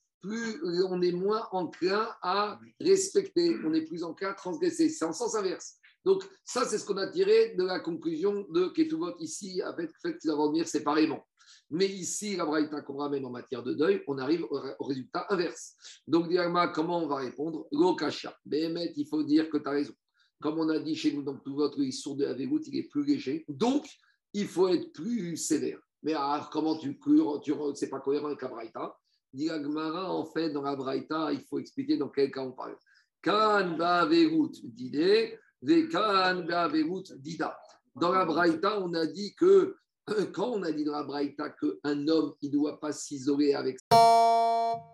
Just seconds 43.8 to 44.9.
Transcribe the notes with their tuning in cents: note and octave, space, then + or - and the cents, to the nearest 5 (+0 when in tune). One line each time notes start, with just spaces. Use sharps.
A#3 -25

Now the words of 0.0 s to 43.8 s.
plus on est moins enclin à respecter, on est plus enclin à transgresser. C'est en sens inverse. Donc, ça, c'est ce qu'on a tiré de la conclusion de Ketuvot ici, avec le fait qu'ils vont venir séparément. Mais ici, la braïta qu'on ramène en matière de deuil, on arrive au, résultat inverse. Donc, Diagma, comment on va répondre? Lokasha. Béhémet, il faut dire que tu as raison. Comme on a dit chez nous dans tout votre Issour de Avegout, il est plus léger. Donc, il faut être plus sévère. Mais alors, comment tu cures tu, C'est pas cohérent avec la Braïta? Dit Agmara, en fait, dans la Braïta, il faut expliquer dans quel cas on parle. Kan ba'averut d'ida. Dans la Braïta, on a dit que, quand on a dit dans la Braïta qu'un homme, il ne doit pas s'isoler avec